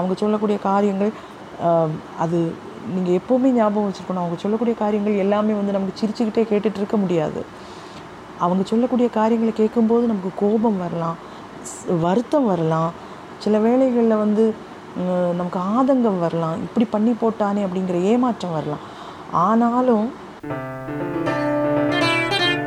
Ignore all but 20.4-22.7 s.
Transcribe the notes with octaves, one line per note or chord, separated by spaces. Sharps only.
D3
C3
D3
F3
E3
C3 D4
D3
C3
C3 F4
B2 E4
G4
F4
D3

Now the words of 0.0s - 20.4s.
அவங்க சொல்லக்கூடிய காரியங்கள் அது நீங்கள் எப்போவுமே ஞாபகம் வச்சுருக்கணும். அவங்க சொல்லக்கூடிய காரியங்கள் எல்லாமே வந்து நமக்கு சிரிச்சுக்கிட்டே கேட்டுட்டு இருக்க முடியாது. அவங்க சொல்லக்கூடிய காரியங்களை கேட்கும்போது நமக்கு கோபம் வரலாம். ஸ்- வருத்தம் வரலாம். சில வேளைகளில் வந்து நமக்கு ஆதங்கம் வரலாம். இப்படி பண்ணி போட்டானே அப்படிங்கிற ஏமாற்றம் வரலாம். ஆனாலும்